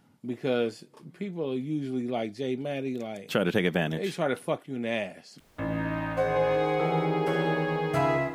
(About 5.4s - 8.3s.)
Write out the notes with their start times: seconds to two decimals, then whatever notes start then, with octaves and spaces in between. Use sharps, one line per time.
5.58 A1 D#4
6.17 D#3 G#4 C5 F#5
6.80 C2 E3
7.26 E3 B3 C#5
7.94 C#2 F4 E5 B5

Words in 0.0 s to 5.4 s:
because people are usually like Jay Matty, like Try to take advantage. they try to fuck you in the ass.